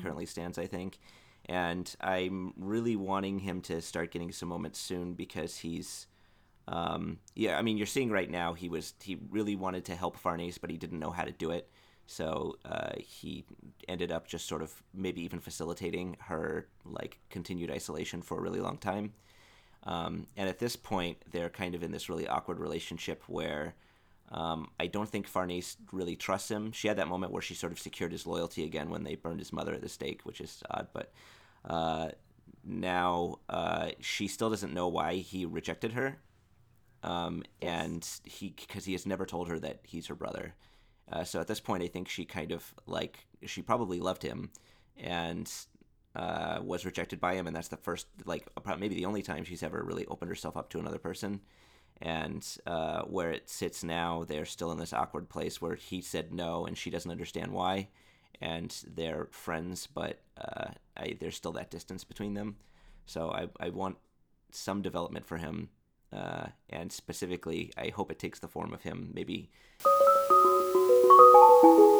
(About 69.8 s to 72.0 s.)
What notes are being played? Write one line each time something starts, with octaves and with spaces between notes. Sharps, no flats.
C#5 D#6
C#5
E6
C#5
F#4 D#6
F#4
F#4
F#4
B4
F#4
C#6
B4 D#6
B4 G#5
A5
B4
E4 G#5
G#4